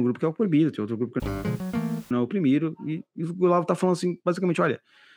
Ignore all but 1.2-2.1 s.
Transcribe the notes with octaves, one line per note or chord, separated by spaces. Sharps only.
G#1 G2
B2 D3 F3 G#3
F#3
E3 A3 A#3